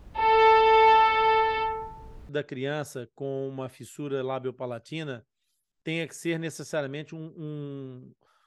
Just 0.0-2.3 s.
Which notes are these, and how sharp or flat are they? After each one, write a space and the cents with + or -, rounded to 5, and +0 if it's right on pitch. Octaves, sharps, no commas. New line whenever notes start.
A4 +10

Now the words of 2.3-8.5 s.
da criança com uma fissura labiopalatina tenha que ser necessariamente um, um,